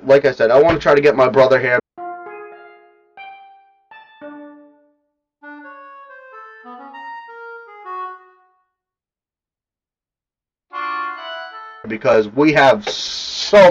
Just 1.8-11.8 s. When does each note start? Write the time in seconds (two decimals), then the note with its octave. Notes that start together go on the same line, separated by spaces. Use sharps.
1.98 F4
2.26 G#4
2.52 F5
3.17 G5
3.91 A5
4.21 D4
5.43 D4
5.64 C#5
6.09 C5
6.32 A4
6.65 B3
6.79 C#4
6.93 A#5
7.28 A#4
7.67 G#4
7.85 F#4
10.73 D4 F4 F#4
11.16 E4 F#5
11.53 A4